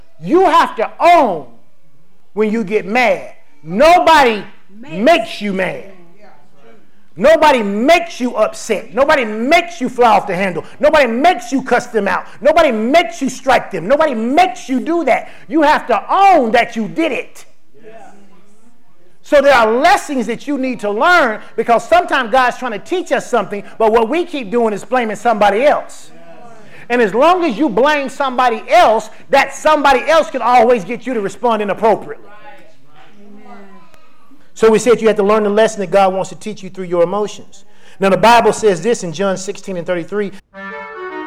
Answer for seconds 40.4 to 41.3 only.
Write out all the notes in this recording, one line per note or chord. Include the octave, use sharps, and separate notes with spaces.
G3
A4
F#4
D#4